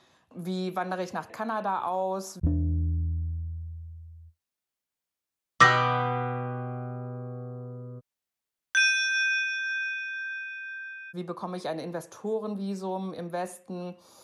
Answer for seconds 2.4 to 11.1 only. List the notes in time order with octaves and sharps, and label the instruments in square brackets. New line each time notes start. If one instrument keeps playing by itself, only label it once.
[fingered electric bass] E2 D4
[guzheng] B2 B3 G4 [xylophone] D6 E6 A#6
[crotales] G6 D#7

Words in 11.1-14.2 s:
Wie bekomme ich ein Investorenvisum im Westen?